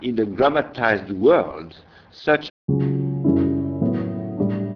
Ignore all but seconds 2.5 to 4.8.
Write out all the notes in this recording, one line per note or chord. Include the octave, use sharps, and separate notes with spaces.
C#2 C#3 F#3
F#2 C#3 G3 C#4 E4
A2 F#3 B3 E4
A2 G3 D4